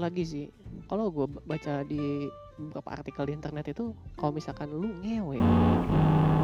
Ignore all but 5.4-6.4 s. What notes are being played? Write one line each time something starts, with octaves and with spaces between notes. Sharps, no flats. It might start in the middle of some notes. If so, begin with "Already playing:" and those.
Already playing: F#2 F3 A#3 D4
F#1 F#2 D#3